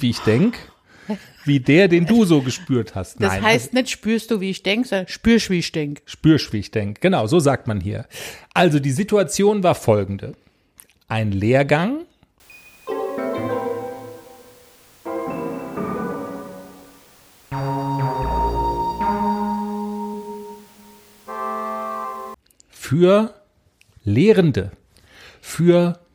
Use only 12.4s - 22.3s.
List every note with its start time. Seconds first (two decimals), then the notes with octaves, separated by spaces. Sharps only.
12.50 D#7
12.87 C#4 G4 A4 C5
13.00 C#5
13.18 A#3 C4 B4 E5 C#7
13.33 A2 B3 E4 C5 C6
13.49 A#4 B4 G5
15.05 E4 A#4 C5 G5 B5 C6
15.26 C2 C3 E3 A#3 C#4 E7
15.76 A#1 D#2 A2 F#3 D6
15.94 G#4 B4 F#5
16.10 C#4 A#5
17.52 C#3 A#5
17.99 C3
18.22 A#1
19.01 G#3
21.28 A3 G4 C5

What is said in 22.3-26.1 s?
für Lehrende, für